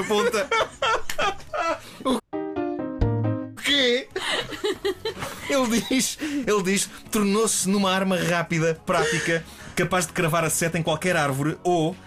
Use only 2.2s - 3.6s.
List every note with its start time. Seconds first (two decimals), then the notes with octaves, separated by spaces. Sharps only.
2.33 D#4 G4
2.56 D4 F4
2.79 C4 D#4
3.01 A2 A#3 D4
3.24 C4 D#4